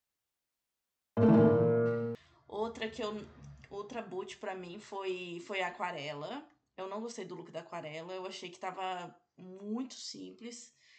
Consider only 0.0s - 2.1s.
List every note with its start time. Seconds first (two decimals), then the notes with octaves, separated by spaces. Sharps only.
1.17 A#2
1.22 A3
1.28 E3
1.34 A#2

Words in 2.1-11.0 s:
Outra que eu. Outra boot para mim foi, foi a aquarela. Eu não gostei do look da aquarela. Eu achei que tava muito simples.